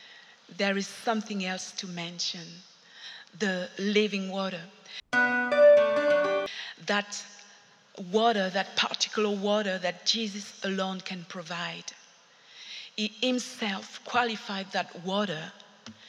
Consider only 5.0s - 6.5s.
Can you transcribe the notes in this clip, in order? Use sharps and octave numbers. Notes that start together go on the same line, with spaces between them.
B3
D5
A3
D4
F#3
G4